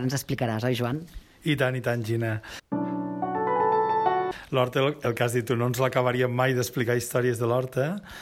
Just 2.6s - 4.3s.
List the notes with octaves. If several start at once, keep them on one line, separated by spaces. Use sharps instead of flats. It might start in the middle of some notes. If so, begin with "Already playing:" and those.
B2 F#3 C#4 D4 E4 D5
F#4 F#5
A4 A5
B4 B5
G#5
A4 A5
A4 A5
A4 A5
F#4 F#5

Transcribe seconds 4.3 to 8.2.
L'Horta, el, el que has dit tu, no ens l'acabaríem mai d'explicar històries de l'Horta,